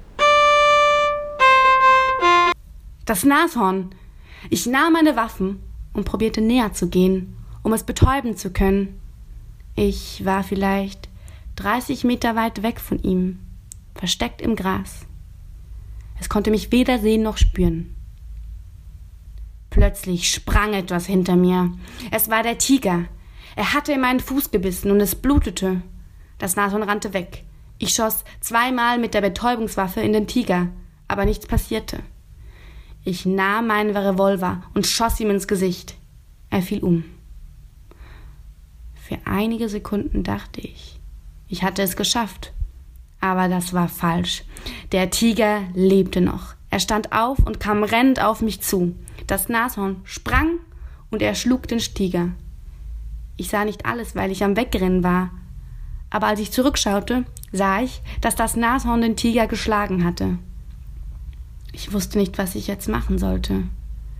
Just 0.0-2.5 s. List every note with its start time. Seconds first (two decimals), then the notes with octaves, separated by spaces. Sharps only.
0.19 D5
1.40 C5
1.81 C5
2.21 F4